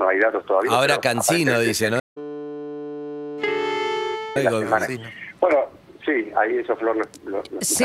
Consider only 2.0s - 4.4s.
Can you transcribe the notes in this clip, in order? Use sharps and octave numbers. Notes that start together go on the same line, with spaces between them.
D3
F#4 G#4 A4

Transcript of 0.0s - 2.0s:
no hay datos todavía. Ahora Cancino dice, ¿no?